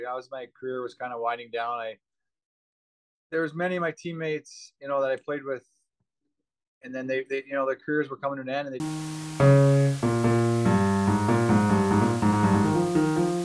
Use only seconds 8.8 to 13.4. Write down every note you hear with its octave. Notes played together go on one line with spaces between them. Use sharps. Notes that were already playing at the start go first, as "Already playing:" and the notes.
Already playing: D#3
C#3
A#2
A#2
G2
G#2
A#2
G#2
G2
G#2
A#2
G#2
G#2
G2
G#2
D#3
F3
D#3
F3